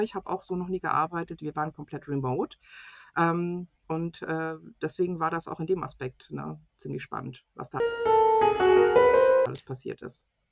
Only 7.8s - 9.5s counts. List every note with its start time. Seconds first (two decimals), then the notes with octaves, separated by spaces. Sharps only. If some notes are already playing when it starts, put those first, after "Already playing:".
Already playing: A#4
8.05 A4
8.41 G#4
8.60 F#4
8.77 A#4
8.96 B4
9.14 C5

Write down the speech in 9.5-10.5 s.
alles passiert ist.